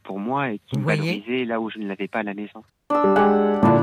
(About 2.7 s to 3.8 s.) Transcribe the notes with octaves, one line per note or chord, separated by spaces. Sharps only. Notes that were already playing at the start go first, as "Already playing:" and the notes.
D4 E6
G3
G#3 G4 F#5 G#5
A#2 D3 D4 E4 A5